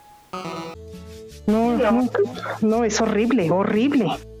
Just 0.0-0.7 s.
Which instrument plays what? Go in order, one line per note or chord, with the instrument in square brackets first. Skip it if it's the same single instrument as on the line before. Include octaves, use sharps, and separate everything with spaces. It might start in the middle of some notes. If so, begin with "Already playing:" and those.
Already playing: [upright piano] G#5
[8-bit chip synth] F#3 [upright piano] D#6
[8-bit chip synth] E3
E3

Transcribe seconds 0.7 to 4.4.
No, no, no, es horrible, horrible.